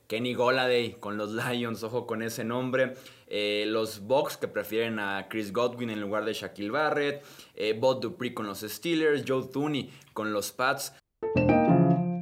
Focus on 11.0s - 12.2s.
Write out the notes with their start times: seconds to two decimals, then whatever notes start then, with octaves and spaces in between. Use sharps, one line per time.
11.23 A4
11.35 E1 D4 C5 E7
11.49 A#3 D#4 D#5 G5 D7
11.68 C#3 E3 F3 F4
11.96 F3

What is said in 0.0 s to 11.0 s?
Kenny Goladay con los Lions, ojo con ese nombre. Eh, los Bucks, que prefieren a Chris Godwin en lugar de Shaquille Barrett. Eh, Bob Dupree con los Steelers. Joe Tooney con los Pats.